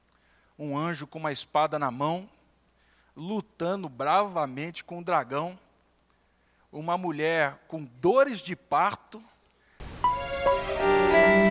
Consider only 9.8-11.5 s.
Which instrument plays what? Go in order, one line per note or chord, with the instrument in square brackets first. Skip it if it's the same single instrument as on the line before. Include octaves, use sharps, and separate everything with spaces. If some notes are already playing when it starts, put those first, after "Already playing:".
[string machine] C#5 F5 [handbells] B5
[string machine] G4 D#5 E5 [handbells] C#5 B5
[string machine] F#3 [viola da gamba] D4 G4 A#4
[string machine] G3 [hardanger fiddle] E4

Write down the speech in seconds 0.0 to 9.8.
um anjo com uma espada na mão, lutando bravamente com um dragão uma mulher com dores de parto,